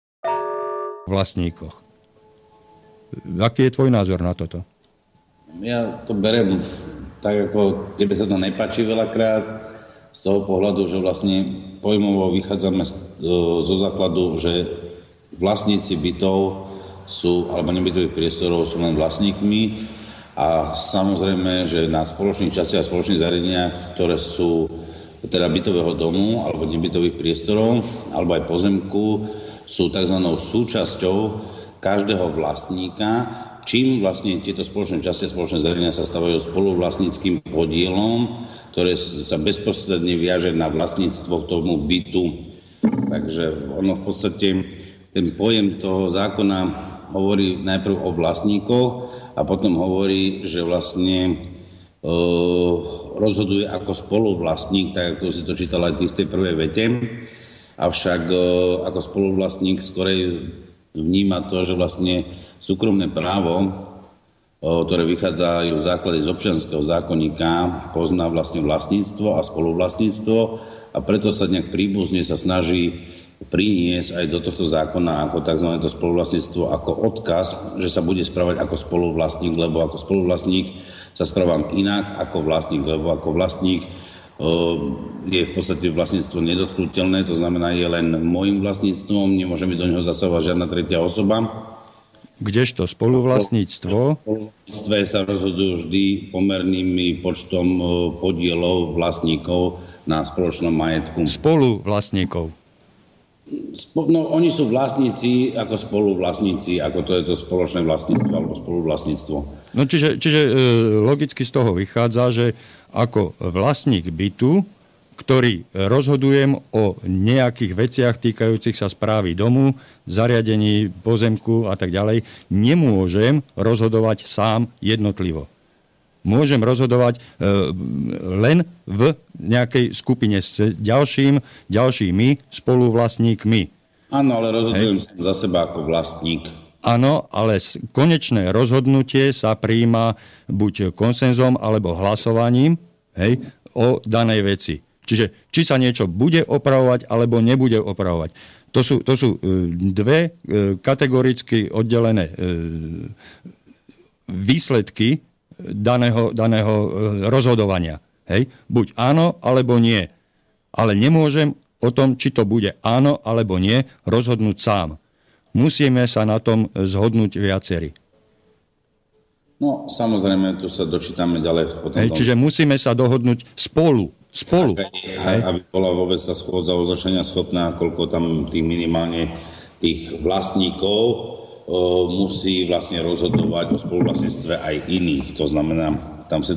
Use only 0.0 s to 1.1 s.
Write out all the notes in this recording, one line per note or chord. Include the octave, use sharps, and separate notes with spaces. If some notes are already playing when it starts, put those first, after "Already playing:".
F#4 G#4 D5 E5 A#5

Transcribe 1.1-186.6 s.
vlastníkoch. Aký je tvoj názor na toto? Ja to berem tak, ako tebe sa to nepáči veľakrát, z toho pohľadu, že vlastne pojmovo vychádzame zo základu, že vlastníci bytov sú, alebo nebytových priestorov sú len vlastníkmi a samozrejme, že na spoločných častiach a spoločných zariadeniach, ktoré sú teda bytového domu alebo nebytových priestorov, alebo aj pozemku, sú tzv. súčasťou každého vlastníka, čím vlastne tieto spoločné časti a spoločné zariadenia sa stavajú spoluvlastníckým podielom, ktoré sa bezprostredne viaže na vlastníctvo tomu bytu. Takže ono v podstate, ten pojem toho zákona hovorí najprv o vlastníkoch a potom hovorí, že vlastne e, rozhoduje ako spoluvlastník, tak ako si to čítal aj v tej prvej vete. Avšak e, ako spoluvlastník skorej vníma to, že vlastne súkromné právo, ktoré vychádza v základe z občianského zákonníka, pozná vlastne vlastníctvo a spoluvlastníctvo a preto sa nejak príbuzne sa snaží priniesť aj do tohto zákona ako tzv. to spoluvlastníctvo ako odkaz, že sa bude správať ako spoluvlastník, lebo ako spoluvlastník sa správam inak ako vlastník, lebo ako vlastník je v podstate vlastníctvo nedotknutelné, to znamená, je len môjim vlastníctvom, nemôže mi do neho zasahovať žiadna tretia osoba. Kdežto spoluvlastníctvo? Spoluvlastníctve sa rozhodujú vždy pomerným počtom podielov vlastníkov na spoločnom majetku. Spoluvlastníkov. No, oni sú vlastníci ako spoluvlastníci, ako to je to spoločné vlastníctvo alebo spoluvlastníctvo. No čiže, čiže e, logicky z toho vychádza, že ako vlastník bytu, ktorý rozhodujem o nejakých veciach týkajúcich sa správy domu, zariadení, pozemku a tak ďalej, nemôžem rozhodovať sám jednotlivo môžem rozhodovať e, len v nejakej skupine s ďalším, ďalšími spoluvlastníkmi. Áno, ale rozhodujem Hej. za seba ako vlastník. Áno, ale konečné rozhodnutie sa príjma buď konsenzom alebo hlasovaním hej, o danej veci. Čiže či sa niečo bude opravovať alebo nebude opravovať. To sú, to sú e, dve e, kategoricky oddelené e, výsledky daného, daného rozhodovania. Hej? Buď áno, alebo nie. Ale nemôžem o tom, či to bude áno, alebo nie, rozhodnúť sám. Musíme sa na tom zhodnúť viacerí. No, samozrejme, tu sa dočítame ďalej. Potom Hej, čiže musíme sa dohodnúť spolu. Spolu. Aby, aby bola vôbec sa schôdza označenia schopná, koľko tam tých minimálne tých vlastníkov musí vlastne rozhodovať o spoluvlastníctve aj iných. To znamená, tam si